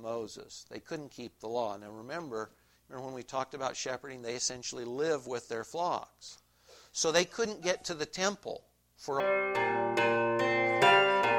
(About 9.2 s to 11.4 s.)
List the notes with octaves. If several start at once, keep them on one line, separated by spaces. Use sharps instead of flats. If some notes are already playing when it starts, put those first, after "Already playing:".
Already playing: G3 C4 G5
A#2
A#2
C4
G3 F5
A#2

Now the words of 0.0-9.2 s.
Moses. They couldn't keep the law. Now remember, remember when we talked about shepherding, they essentially live with their flocks. So they couldn't get to the temple for